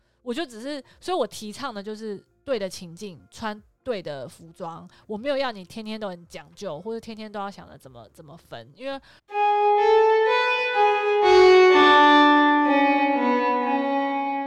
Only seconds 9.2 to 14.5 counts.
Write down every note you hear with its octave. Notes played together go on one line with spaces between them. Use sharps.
G#4
A4
B4
G#4
F#4
D4
C#4
B3
C#4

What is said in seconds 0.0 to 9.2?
我就只是，所以我提倡的就是对的情境穿对的服装，我没有要你天天都很讲究，或者天天都要想着怎么怎么分，因为